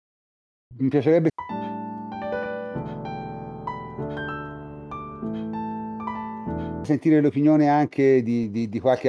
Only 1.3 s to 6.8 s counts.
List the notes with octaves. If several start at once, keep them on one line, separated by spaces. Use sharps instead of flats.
B5
A2 G3 D4 A5
G5
D5
B4
D5
E1 E2 D3 A3 D4
G5
B5
D2 D3 A3 D4
G6
E6
D6
A2 E3 A3
A5
D6
B5
A5
E1 E2 E3 A3 D4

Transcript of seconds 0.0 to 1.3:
mi piacerebbe